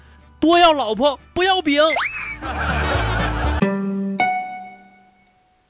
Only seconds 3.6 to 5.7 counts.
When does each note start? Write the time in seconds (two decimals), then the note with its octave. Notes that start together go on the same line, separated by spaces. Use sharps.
3.62 G3
4.20 F#5